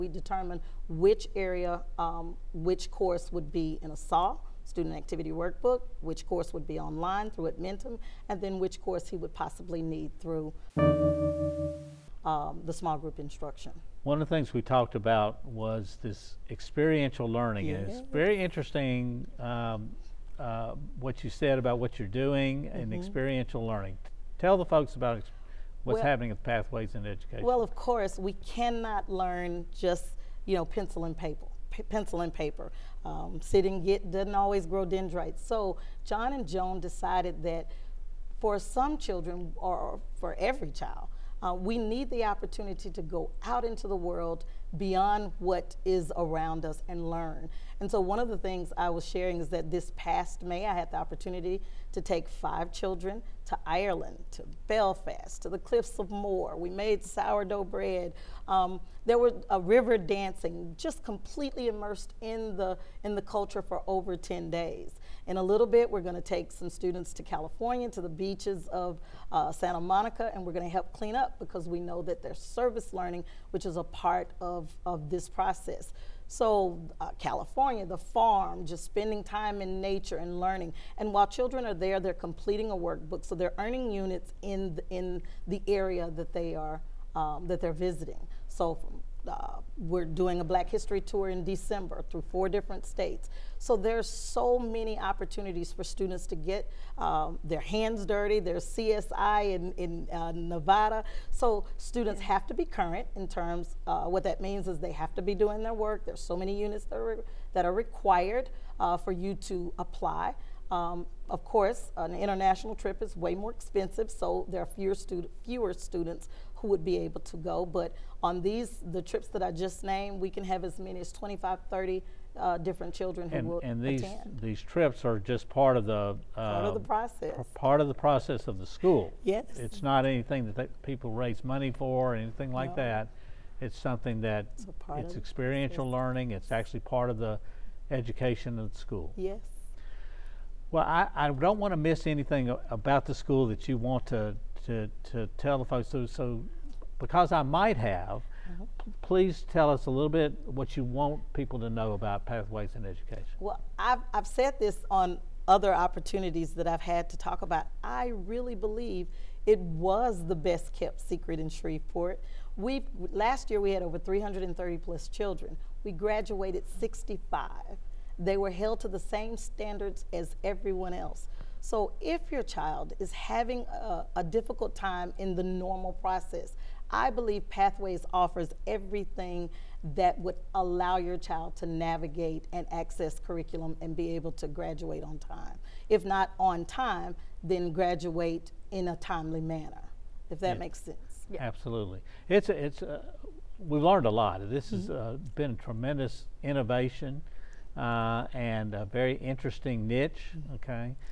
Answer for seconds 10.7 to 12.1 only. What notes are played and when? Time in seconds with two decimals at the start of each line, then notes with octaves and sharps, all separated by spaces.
10.77 E2 D3 D#4 D5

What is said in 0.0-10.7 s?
we determine which area, um, which course would be in a SAW. Student activity workbook, which course would be online through Edmentum, and then which course he would possibly need through